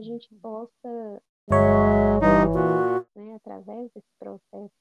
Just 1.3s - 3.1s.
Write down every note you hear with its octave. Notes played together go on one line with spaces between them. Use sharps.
G1 F#3 G#3 C#5 E5
G2 E3 G3 D#4
A#2 F#4